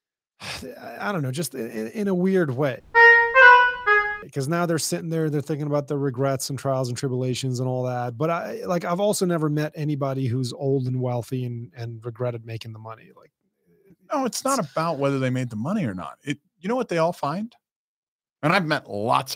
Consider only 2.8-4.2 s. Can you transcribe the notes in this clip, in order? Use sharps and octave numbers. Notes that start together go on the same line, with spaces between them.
A#4
C5
B4
G#4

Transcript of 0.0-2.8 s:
I don't know, just in, in a weird way.